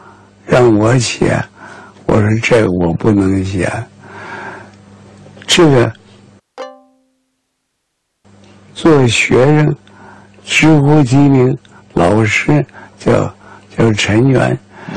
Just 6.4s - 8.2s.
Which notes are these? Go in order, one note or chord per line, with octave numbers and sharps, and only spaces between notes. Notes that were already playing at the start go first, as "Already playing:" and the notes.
C4 C5 D5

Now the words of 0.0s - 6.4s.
让我写，我说这个我不能写，这个